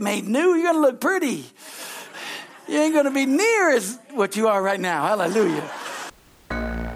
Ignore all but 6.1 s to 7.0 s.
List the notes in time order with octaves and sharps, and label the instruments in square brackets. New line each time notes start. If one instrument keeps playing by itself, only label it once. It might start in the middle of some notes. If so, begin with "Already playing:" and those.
[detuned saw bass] A#1 [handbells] A#3 F#6 C#7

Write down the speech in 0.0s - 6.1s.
made new. You're going to look pretty. You ain't going to be near as what you are right now. Hallelujah.